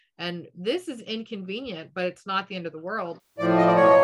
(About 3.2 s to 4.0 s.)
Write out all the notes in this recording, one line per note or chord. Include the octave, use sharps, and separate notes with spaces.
A2 F3 D5
D#5
D5
B2 F#3 C#5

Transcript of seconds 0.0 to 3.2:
And this is inconvenient, but it's not the end of the world.